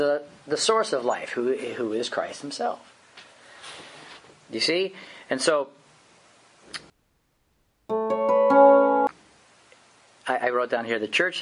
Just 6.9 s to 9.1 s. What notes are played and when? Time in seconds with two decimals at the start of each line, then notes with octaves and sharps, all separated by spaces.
7.89 A3
8.10 C#5
8.29 B4
8.50 C#4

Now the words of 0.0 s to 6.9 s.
the, the source of life, who, who is Christ Himself. You see? And so,